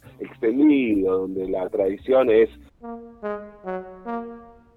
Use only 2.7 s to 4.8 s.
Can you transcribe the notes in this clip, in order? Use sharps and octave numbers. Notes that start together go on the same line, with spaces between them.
A#3
G#3
F#3
A#3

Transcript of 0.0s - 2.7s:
extendido, donde la tradición es